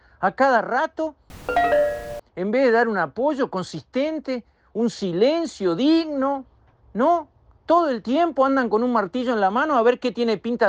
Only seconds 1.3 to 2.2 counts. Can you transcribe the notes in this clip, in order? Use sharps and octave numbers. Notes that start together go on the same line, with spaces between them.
B4
F5
A#4
D5